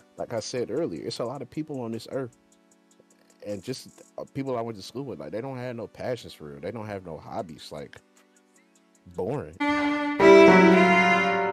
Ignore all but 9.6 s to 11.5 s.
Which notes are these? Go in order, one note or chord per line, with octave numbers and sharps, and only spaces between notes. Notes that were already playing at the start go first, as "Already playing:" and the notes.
Already playing: D4
G3 E4
F#3
F4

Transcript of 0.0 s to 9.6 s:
like I said earlier, it's a lot of people on this earth. And just uh, people I went to school with, like they don't have no passions for real. They don't have no hobbies. Like boring.